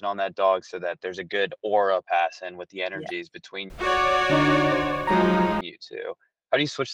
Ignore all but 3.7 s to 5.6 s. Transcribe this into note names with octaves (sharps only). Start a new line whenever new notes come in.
F#4 C#5 D5
D3 D4 D#4
C5
F3 F#3 G#3 D#4 A#5